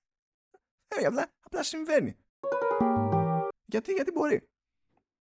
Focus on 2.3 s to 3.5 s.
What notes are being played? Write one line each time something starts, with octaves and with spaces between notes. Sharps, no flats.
C#5
B4
A#4
G#4
A#3 G4
G#2
E3 G4